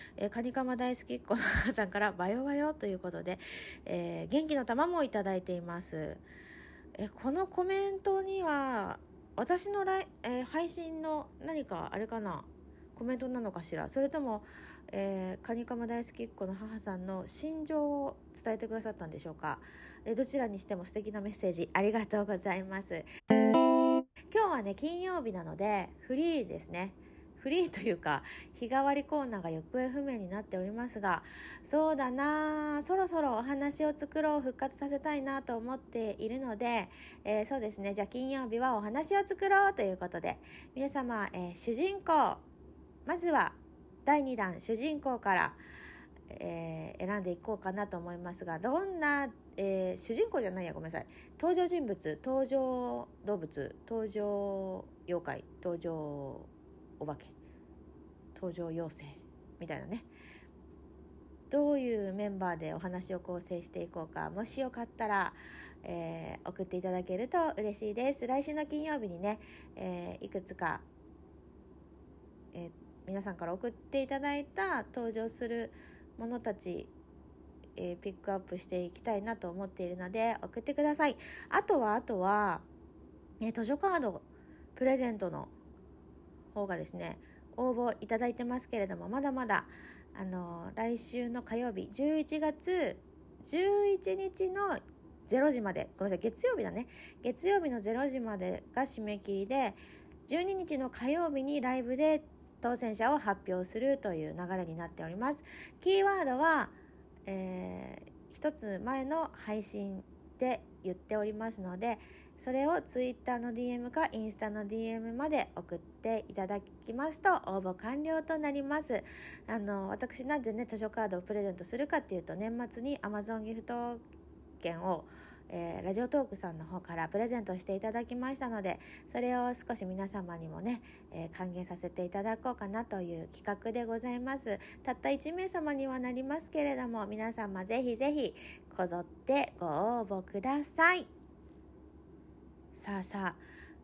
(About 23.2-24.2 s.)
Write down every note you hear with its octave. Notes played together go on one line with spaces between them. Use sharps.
A3 C4
C4 E4